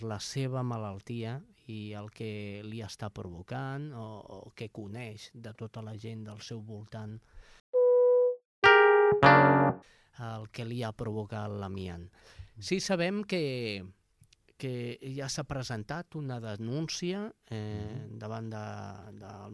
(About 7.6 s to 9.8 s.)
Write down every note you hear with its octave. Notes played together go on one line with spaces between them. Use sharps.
B4
G4 G#4 A#4
F#2 C#3 A#3 D4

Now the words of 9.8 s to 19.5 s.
el que li ha provocat l'amiant. Sí sabem que, que ja s'ha presentat una denúncia eh, davant de, del